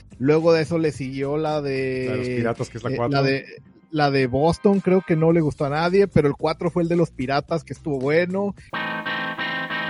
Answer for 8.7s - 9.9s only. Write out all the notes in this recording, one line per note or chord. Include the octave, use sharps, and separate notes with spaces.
E3 A3 C4 D#4
E3 A3 C4 D#4
E3 A3 C4 D#4
E3 A3 C4 D#4